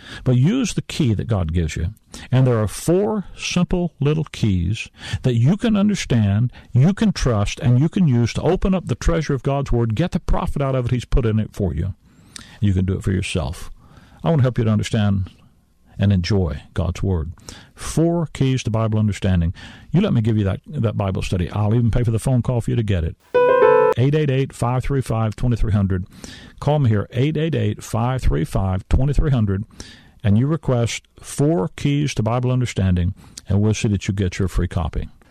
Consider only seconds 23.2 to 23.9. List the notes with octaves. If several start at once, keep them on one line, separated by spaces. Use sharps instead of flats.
B4
C5
A4 B4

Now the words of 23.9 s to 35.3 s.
888 535 2300. Call me here, 888 535 2300, and you request four keys to Bible understanding, and we'll see that you get your free copy.